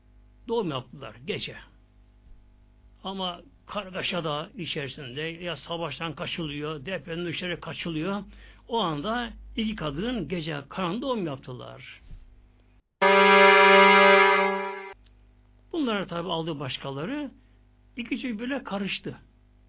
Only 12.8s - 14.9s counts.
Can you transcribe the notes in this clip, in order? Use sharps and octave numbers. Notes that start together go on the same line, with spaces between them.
G3 G#4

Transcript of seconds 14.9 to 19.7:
Bunlara tabi aldı başkaları. İki çocuk böyle karıştı.